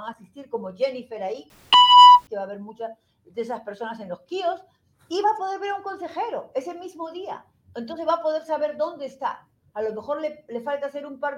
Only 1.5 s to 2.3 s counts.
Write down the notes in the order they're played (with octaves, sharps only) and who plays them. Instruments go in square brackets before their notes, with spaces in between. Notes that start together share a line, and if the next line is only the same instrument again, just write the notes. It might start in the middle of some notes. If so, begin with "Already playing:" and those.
[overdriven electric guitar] B5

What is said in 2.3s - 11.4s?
que va a haber muchas de esas personas en los kiosks, y va a poder ver a un consejero ese mismo día. Entonces va a poder saber dónde está. A lo mejor le, falta hacer un par